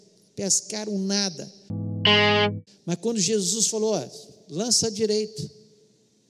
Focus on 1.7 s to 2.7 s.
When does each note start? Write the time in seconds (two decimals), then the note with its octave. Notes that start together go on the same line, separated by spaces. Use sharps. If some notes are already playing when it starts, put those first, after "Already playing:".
Already playing: G#2 E3 B3
2.07 G#3